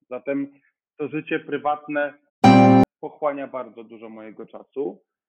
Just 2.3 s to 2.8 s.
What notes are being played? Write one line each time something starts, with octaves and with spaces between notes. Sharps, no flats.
A#2 G3 C4 G5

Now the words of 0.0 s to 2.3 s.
Zatem to życie prywatne